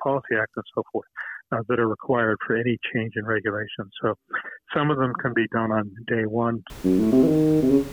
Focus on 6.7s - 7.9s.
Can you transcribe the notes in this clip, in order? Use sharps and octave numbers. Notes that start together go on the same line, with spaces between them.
F#2
A2
C3
E3
D#3
C3
C#3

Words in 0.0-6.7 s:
Policy Act and so forth, uh, that are required for any change in regulation. So some of them can be done on day one.